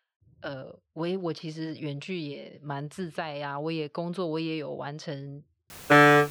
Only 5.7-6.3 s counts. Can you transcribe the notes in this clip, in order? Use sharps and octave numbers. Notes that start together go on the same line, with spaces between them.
D3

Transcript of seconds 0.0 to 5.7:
呃，我我其实远距也蛮自在呀、我也工作，我也有完成